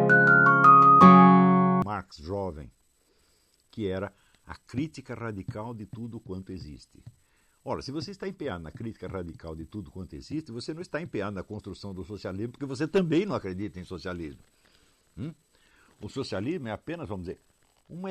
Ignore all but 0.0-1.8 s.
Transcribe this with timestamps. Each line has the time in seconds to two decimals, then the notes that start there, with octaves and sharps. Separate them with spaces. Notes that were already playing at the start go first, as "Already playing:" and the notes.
Already playing: C#3 F3 G#3 C4 F4
0.10 F#6
0.27 F6
0.46 C#6
0.64 D#6
0.82 D#6
1.01 C#3 F#3 C#4 C#6